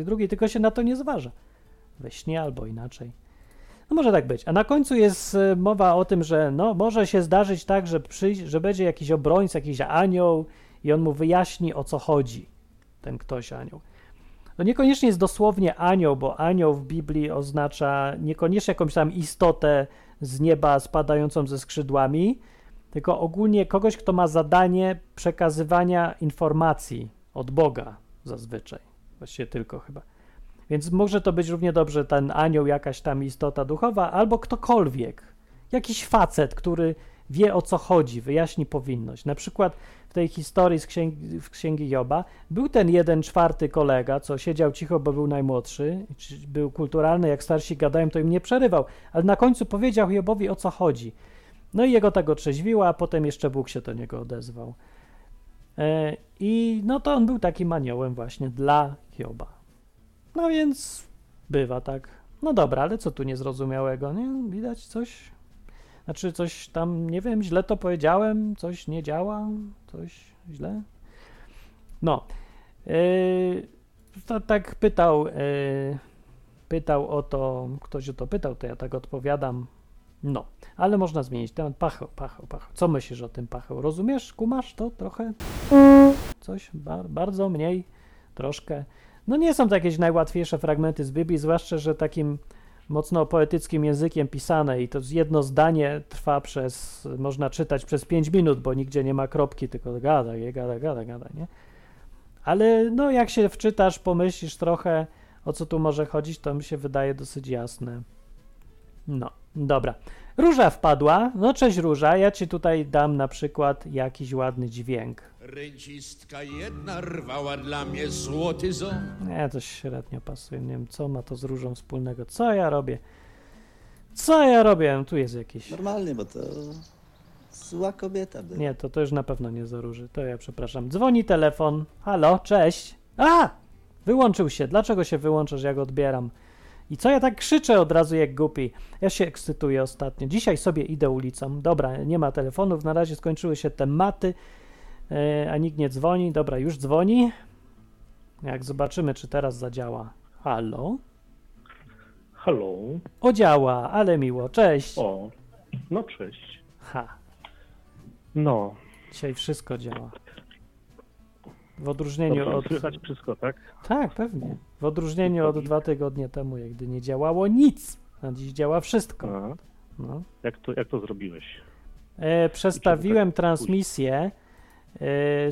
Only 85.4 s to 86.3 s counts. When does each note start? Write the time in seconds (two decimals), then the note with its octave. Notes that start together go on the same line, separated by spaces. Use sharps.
85.72 C#4